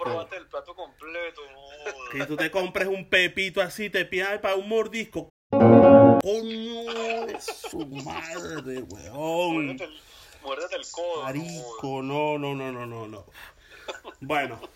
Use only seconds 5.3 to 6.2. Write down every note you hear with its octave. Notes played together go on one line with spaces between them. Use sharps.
C#4
A#2 C4
C#4
F#3
C#4
A#2